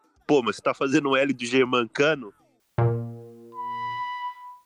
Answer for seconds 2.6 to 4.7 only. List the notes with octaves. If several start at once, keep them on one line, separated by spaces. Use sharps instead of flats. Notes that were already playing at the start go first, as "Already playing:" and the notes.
A#2
B5